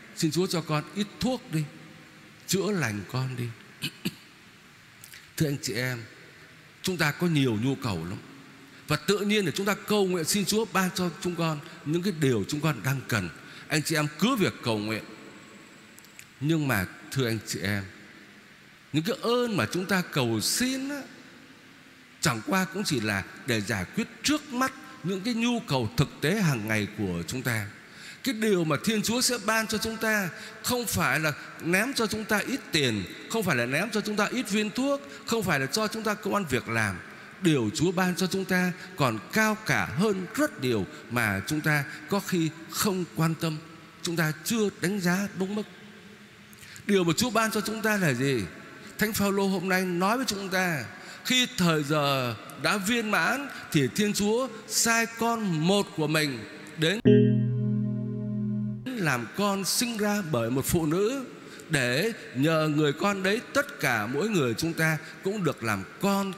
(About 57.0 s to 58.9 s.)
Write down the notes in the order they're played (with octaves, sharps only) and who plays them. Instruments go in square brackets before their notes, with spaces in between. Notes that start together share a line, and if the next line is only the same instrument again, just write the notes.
[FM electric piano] B2 G#3